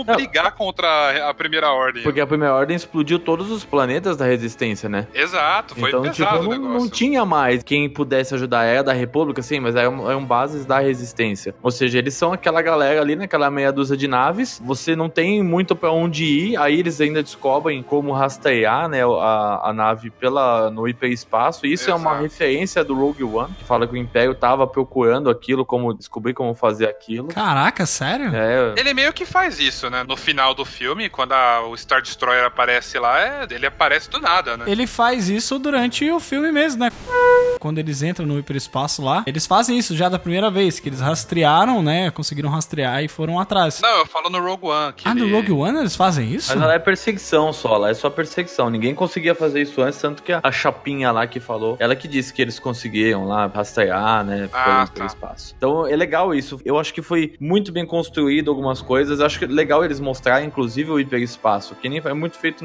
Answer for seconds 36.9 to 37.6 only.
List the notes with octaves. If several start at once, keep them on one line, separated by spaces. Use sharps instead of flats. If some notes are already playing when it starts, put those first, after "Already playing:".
B4